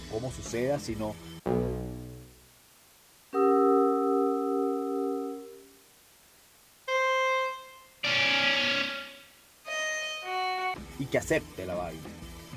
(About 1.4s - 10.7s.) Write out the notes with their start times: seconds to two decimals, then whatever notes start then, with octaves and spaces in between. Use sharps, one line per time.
1.46 B1
3.33 C#4 G4 A#4 F#5 D#6 E6
6.88 C5
8.04 C#4 D5
9.66 D#5
10.24 F#4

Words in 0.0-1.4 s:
cómo suceda, sino